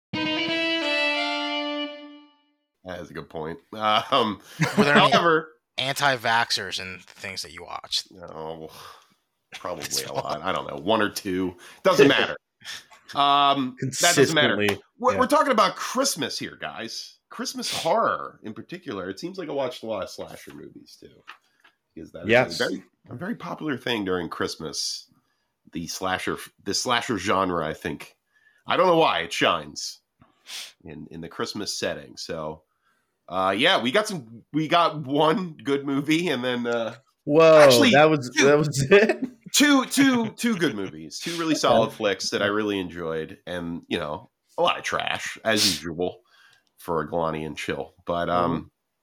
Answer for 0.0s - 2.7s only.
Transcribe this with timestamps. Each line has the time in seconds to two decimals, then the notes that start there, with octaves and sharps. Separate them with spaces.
0.14 D#4 B4
0.26 D#4
0.37 E4
0.48 E4 E5
0.82 D4 E5
1.16 F5